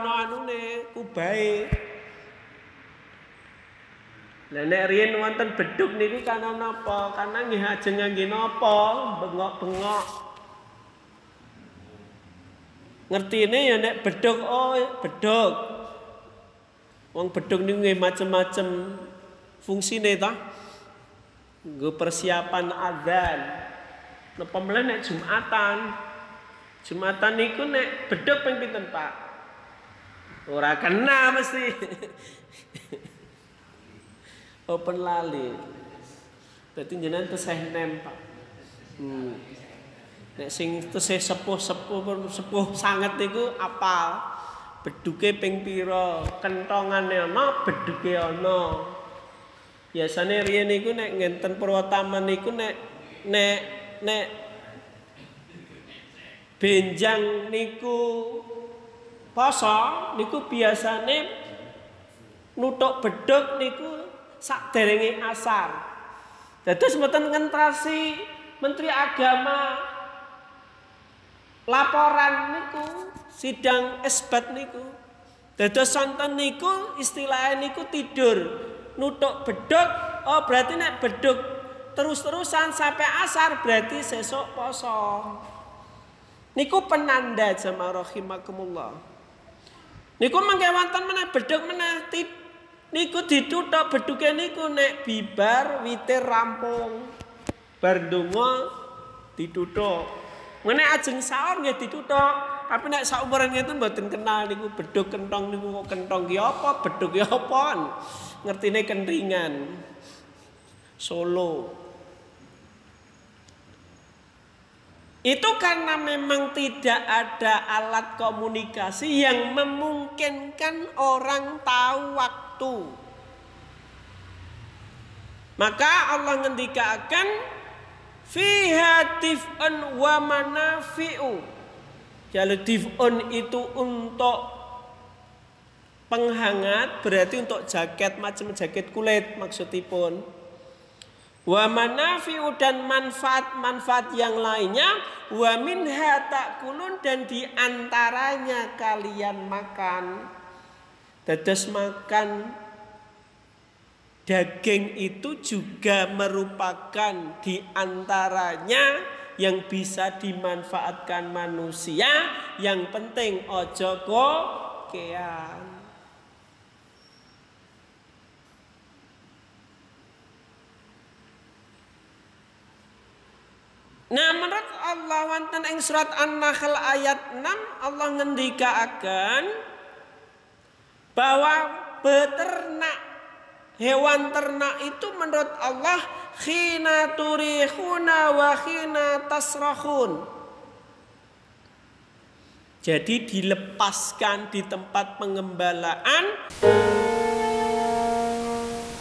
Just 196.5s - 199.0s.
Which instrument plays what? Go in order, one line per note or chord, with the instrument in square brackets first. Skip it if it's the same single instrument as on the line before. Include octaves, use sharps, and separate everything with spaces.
[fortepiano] G#3 [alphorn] A#3 [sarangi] A4 [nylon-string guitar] A#4 D#5 F#5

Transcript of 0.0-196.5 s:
ana anune kubahe. Lah nek riyen wonten beduk niku kana napa? Karena nggih ajeng ngangge napa? Bengok-bengok. Ngertine ya nek beduk oh beduk. Wong bedung niku nggih macem-macem fungsine ta. Nggo persiapan adzan. Napa meneh nek Jumatan. Jumatan niku nek beduk ping pinten, Pak? Ora kena mesti. Open lali. Dadi jenengan tesih nem, Pak. Hmm. Nek sing tesih sepuh-sepuh sepuh sangat niku apal beduke ping pira kentongane ana beduke ana biasane riyen niku nek ngenten Purwataman niku nek nek nek benjang niku poso niku biasane nutuk beduk niku sakderenge asar. Dados mboten ngentrasi Menteri Agama. Laporan niku sidang esbat niku. Dados santen niku istilahnya niku tidur. Nutuk beduk oh berarti nek beduk terus-terusan sampai asar berarti sesok poso. Niku penanda jamaah rahimakumullah. Niku mangke wonten meneh beduk meneh niku ditutuk beduke niku nek bibar witir rampung bar donga ditutuk Meneh ajeng sahur nggih ditutuk, tapi nek saumuran ngeten mboten kenal niku beduk kentong niku kok kentong ki apa, beduk ki apa. Ngertine kentingan. Solo. Itu karena memang tidak ada alat komunikasi yang memungkinkan orang tahu waktu. Maka Allah ngendikakan fiha tif'un wa manafi'u jadi tif'un itu untuk penghangat berarti untuk jaket macam jaket kulit maksudipun wa manafi'u dan manfaat-manfaat yang lainnya wa minha takulun dan di antaranya kalian makan dados makan Daging itu juga merupakan di antaranya yang bisa dimanfaatkan manusia. Yang penting ojo kean. Nah menurut Allah wonten ing surat An-Nahl ayat 6 Allah ngendikaaken bahwa beternak Hewan ternak itu menurut Allah khina turihuna wa khina tasrahun. Jadi dilepaskan di tempat pengembalaan